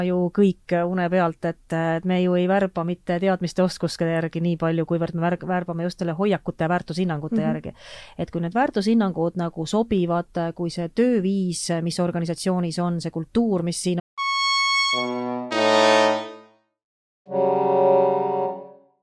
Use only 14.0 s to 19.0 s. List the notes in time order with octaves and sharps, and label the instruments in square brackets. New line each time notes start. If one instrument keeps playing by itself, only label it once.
[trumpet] C#6
[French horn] B2
[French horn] A2 [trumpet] D#4
[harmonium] C#3 F#3 G3